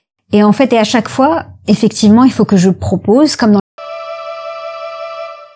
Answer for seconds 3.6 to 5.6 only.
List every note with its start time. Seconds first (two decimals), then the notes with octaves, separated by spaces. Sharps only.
3.78 D5 E5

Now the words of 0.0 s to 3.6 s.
Et en fait, et à chaque fois, effectivement, il faut que je propose, comme dans